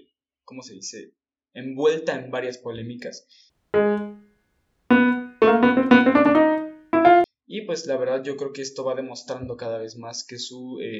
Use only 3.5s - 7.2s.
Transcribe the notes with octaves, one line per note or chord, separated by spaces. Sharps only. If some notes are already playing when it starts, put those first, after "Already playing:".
G#3
B3
A3
A#3
B3
C4
B3
C4
D4
D4
D#4
E4
F4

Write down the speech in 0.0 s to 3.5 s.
¿Cómo se dice? Envuelta en varias polémicas.